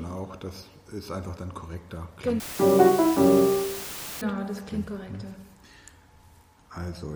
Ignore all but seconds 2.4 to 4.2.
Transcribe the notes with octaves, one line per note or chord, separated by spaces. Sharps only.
F#2 C#3 G3 G4
F#4
E4
F#2 C#3 G3 G4